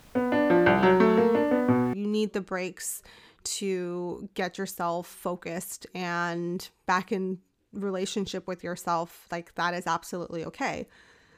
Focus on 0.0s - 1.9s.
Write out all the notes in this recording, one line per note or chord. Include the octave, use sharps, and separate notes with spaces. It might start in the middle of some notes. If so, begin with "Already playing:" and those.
B3
D4
F3
C2
F#3
A3
A#3
D4
B3
B2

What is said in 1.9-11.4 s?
You need the breaks to get yourself focused and back in relationship with yourself, like that is absolutely okay.